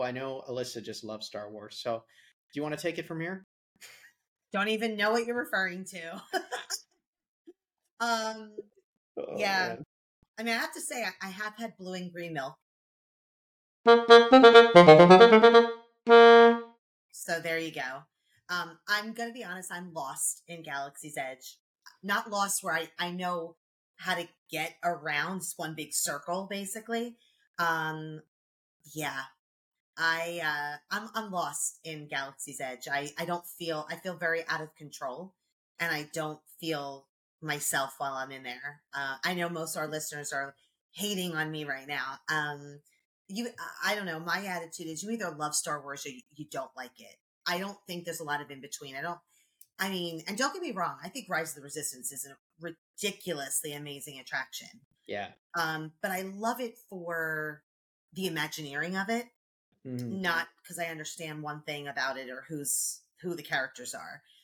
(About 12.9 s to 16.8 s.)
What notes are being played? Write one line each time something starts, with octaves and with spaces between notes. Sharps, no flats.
A#3
A#3
C4
A#3
A#3
F3
D#3
F3
F#3
A#3
A3
A#3
A#3
A#3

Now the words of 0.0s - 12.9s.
I know Elyssa just loves Star Wars. So do you want to take it from here? Don't even know what you're referring to. um, oh, yeah. Man. I mean, I have to say, I, I have had blue and green milk.